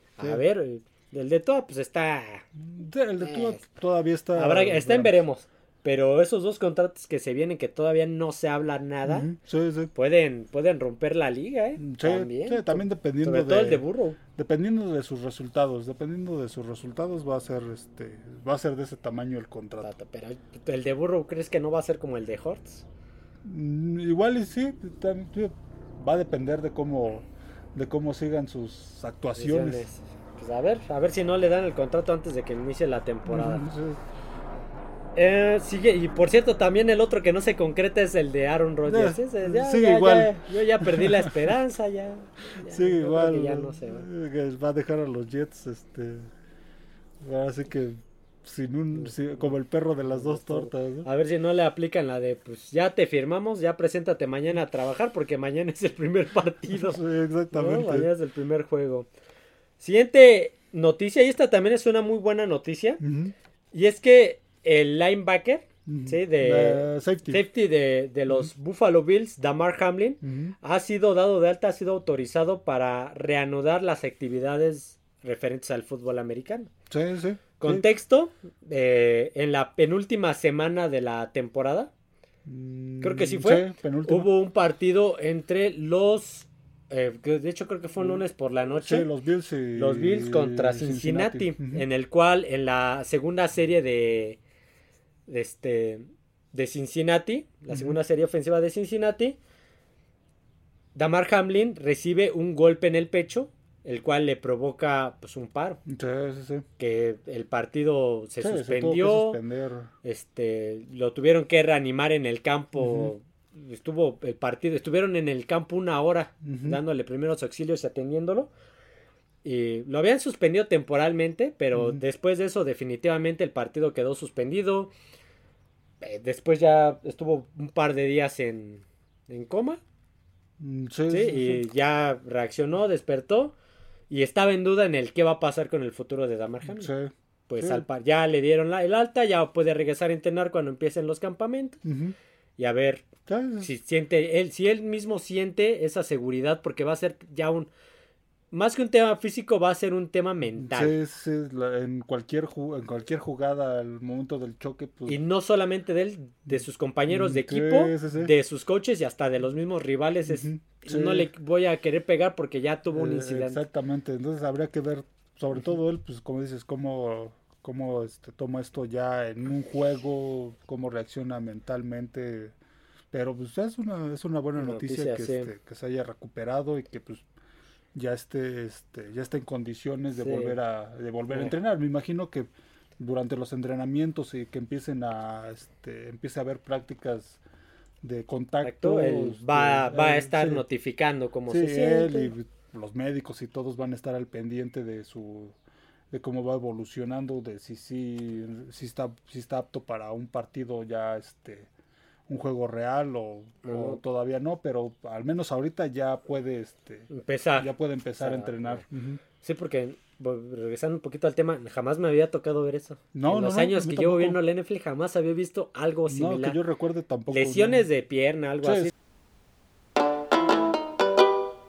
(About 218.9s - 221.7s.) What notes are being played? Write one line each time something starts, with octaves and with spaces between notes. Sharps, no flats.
D3 D4
E3 F3 E4
E3 A3 E4
D#4
G3 B4
G4 B4 D#5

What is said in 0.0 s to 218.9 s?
A ver, el de todo pues está... El de Tua Eh, todavía está. Habrá, está en veremos. Pero esos dos contratos que se vienen que todavía no se habla nada, Ujú, Sí, sí. pueden, pueden romper la liga, ¿eh? Sí, también. también dependiendo Sobre todo de, el de Burrow. dependiendo de sus resultados, dependiendo de sus resultados va a ser este va a ser de ese tamaño el contrato. Pero el de Burrow, ¿crees que no va a ser como el de Hortz? Mm, Igual y sí, va a depender de cómo de cómo sigan sus actuaciones. Pues a ver, a ver si no le dan el contrato antes de que inicie la temporada. Sí. Eh, sigue, y por cierto, también el otro que no se concreta es el de Aaron Rodgers. Eh, ya, sigue ya, igual. yo ya perdí la esperanza, ya. Sí, igual ya no se va. eh, va a dejar a los Jets este así que sin un sí, como el perro de las dos tortas, ¿no? A ver si no le aplican la de, pues ya te firmamos, ya preséntate mañana a trabajar porque mañana es el primer partido. Sí, ¿no? exactamente. Mañana es el primer juego. Siguiente noticia, y esta también es una muy buena noticia, y es que el linebacker, sí, de safety. safety de, de los Buffalo Bills, Damar Hamlin, ha sido dado de alta, ha sido autorizado para reanudar las actividades referentes al fútbol americano. Sí, sí. Contexto, eh, en la penúltima semana de la temporada, Mm, creo que sí fue. penúltimo. hubo un partido entre los, eh, de hecho creo que fue un lunes por la noche, Sí, los Bills y los Bills contra Cincinnati, en el cual en la segunda serie de, de este de Cincinnati, la segunda serie ofensiva de Cincinnati, Damar Hamlin recibe un golpe en el pecho, el cual le provoca pues un paro, Sí, sí, sí. que el partido se suspendió, este lo tuvieron que reanimar en el campo, estuvo el partido, estuvieron en el campo una hora dándole primeros auxilios y atendiéndolo. Y lo habían suspendido temporalmente, pero después de eso definitivamente el partido quedó suspendido. Eh, después ya estuvo un par de días en, en coma, Mm, Sí, ¿sí? y ya reaccionó, despertó y estaba en duda en el qué va a pasar con el futuro de Damar Hamlin. Pues al par ya le dieron la, el alta, ya puede regresar a entrenar cuando empiecen los campamentos y a ver Si siente él si él mismo siente esa seguridad porque va a ser ya un más que un tema físico va a ser un tema mental Sí, sí, la- en cualquier en cualquier jugada al momento del choque pues y no solamente de él de sus compañeros de Mm, equipo sí, sí. de sus coaches y hasta de los mismos rivales es no le voy a querer pegar porque ya tuvo un eh, incidente exactamente, entonces habría que ver sobre todo él pues como dices cómo cómo este toma esto ya en un juego, cómo reacciona mentalmente. Pero pues es una es una buena Una noticia, noticia, que, sí. este, que se haya recuperado y que pues ya esté este ya esté en condiciones de Sí. volver a de volver a entrenar. Me imagino que durante los entrenamientos y que empiecen a este empiece a haber prácticas de contacto este, va, va a estar sí. notificando cómo Sí, se siente él y los médicos y todos van a estar al pendiente de su de cómo va evolucionando, de si sí si está si está apto para un partido ya este un juego real o, todavía no, pero al menos ahorita ya puede este empezar ya puede empezar a entrenar. Sí, porque regresando un poquito al tema, jamás me había tocado ver eso. No, en no, los no, años que llevo tampoco. viendo la NFL jamás había visto algo No, similar. que yo recuerde tampoco. Lesiones no. de pierna, algo Sí, así.